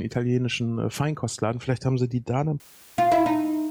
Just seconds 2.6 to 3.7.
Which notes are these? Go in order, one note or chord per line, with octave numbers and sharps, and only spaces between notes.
F4
E4
D#4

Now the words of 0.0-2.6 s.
italienischen äh, Feinkostladen. Vielleicht haben sie die da, dann